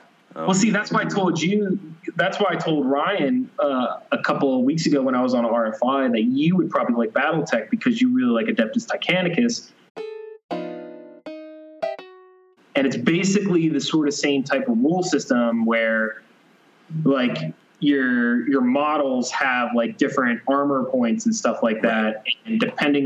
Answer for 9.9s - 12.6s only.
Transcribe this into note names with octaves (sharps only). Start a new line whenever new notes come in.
G#4 A4
F3 B3 D4 D#4 F4
D#4
G4 D#5 E5 G5
F#4